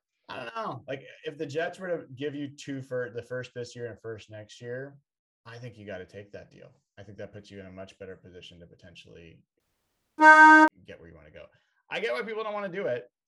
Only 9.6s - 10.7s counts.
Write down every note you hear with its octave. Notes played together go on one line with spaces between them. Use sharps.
D#4